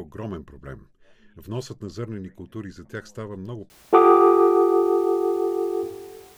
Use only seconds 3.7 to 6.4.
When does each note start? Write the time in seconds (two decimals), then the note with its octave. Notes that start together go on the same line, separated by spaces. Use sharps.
3.93 F4 G4 A4 F#5 D6 D#6